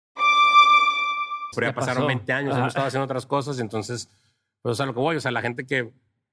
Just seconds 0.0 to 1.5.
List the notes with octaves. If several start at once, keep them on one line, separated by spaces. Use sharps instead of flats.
D6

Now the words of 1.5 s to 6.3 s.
Pero ya pasaron 20 años, hemos estado haciendo otras cosas, entonces, pues a lo que voy, o sea, la gente que